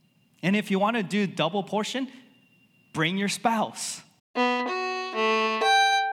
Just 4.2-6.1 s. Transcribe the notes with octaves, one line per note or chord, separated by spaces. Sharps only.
B3
F#4
A3
G5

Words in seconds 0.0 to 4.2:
And if you want to do double portion, bring your spouse.